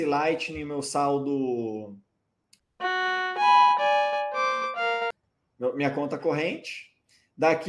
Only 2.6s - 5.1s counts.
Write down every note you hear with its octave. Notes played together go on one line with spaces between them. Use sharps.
F#4
G#5 B5
D5 G#5
C5 D6
A#4 F5